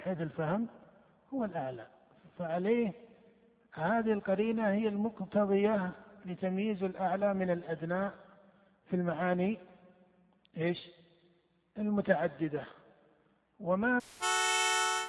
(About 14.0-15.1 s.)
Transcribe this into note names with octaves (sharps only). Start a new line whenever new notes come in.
F#4 A4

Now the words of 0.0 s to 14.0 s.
حيث الفهم هو الأعلى. فعليه هذه القرينة هي المقتضية لتمييز الأعلى من الأدنى في المعاني إيش؟ المتعددة. وما